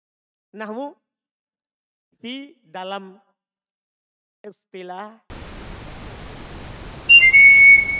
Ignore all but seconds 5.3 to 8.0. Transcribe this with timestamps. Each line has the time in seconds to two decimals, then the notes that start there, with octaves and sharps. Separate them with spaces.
7.09 F7
7.21 C7
7.33 C#7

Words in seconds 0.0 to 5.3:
Nahwu. Di dalam istilah.